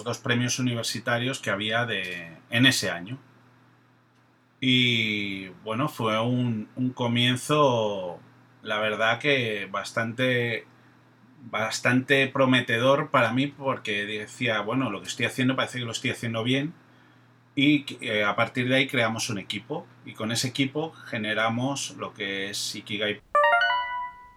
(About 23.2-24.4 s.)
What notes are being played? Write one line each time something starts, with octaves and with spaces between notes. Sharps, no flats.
D5
A#5
F5
F#6
B5